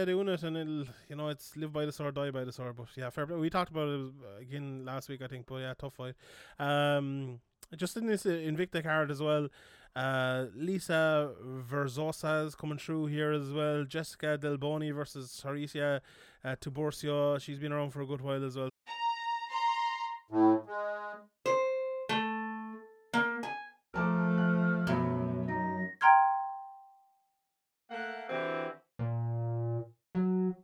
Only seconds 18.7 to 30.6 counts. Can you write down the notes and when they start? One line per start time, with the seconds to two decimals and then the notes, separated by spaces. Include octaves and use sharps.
18.86 A#5
19.50 A#5 C6
20.31 A2
20.66 G#3
21.46 C5
22.09 A3
23.13 A#3
23.43 G#5
23.94 F3 A3 A#4 A5 D6 F6
24.38 F#6
24.87 F#2 B2 E5 B5
25.48 D#4 A#6
26.01 G5 A#5 C6 F6 G#6
27.91 A3 A#3 F#5
28.29 D3 E3 C4 E4 F#4 G4
28.99 A#2
30.15 F#3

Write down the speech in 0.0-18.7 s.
of doing it, and it'll, you know, it's live by the sword, die by the sword. But yeah, fair play. We talked about it uh, again last week, I think. But yeah, tough fight. Um, just in this uh, Invicta card as well, uh, Lisa Verzosa is coming through here as well. Jessica Delboni versus Herica uh, Tiburcio. She's been around for a good while as well.